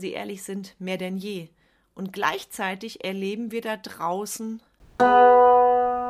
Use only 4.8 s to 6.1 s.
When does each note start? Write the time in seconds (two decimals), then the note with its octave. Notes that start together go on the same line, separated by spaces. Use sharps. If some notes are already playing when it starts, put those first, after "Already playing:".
5.00 B3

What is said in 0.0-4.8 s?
sie ehrlich sind, mehr denn je. Und gleichzeitig erleben wir da draußen